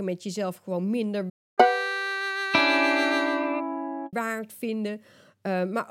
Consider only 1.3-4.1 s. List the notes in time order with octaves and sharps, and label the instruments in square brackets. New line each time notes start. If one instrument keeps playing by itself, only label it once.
[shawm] G4 [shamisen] B4 F#5
[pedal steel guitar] C#4 E4 [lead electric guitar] D4